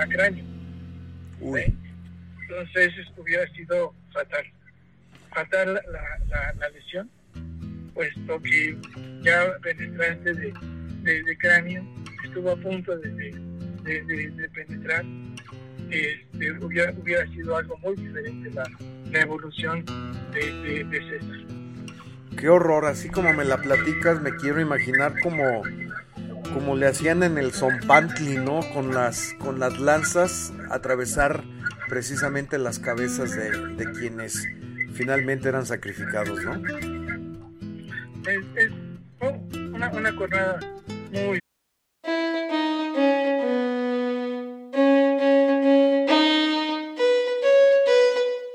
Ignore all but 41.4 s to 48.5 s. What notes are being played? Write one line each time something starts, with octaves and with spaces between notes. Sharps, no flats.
E4
D#4
C#4
B3
C#4
C#4
C#4
D#4
B4
C#5
B4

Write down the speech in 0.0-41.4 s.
a, cráneo. Entonces hubiera sido fatal. Fatal la, la lesión puesto que ya penetrante de, de, cráneo estuvo a punto de, de penetrar, este, hubiera, hubiera, sido algo muy diferente la, la evolución de, César. Qué horror, así como me la platicas, me quiero imaginar como, como le hacían en el Zompantli, ¿no? Con las, con las lanzas atravesar precisamente las cabezas de, de quienes finalmente eran sacrificados, ¿no? Es, una, una jornada muy,